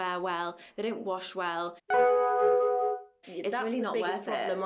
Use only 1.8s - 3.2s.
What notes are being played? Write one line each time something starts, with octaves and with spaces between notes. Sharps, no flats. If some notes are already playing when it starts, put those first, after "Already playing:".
G#4 B4 F#5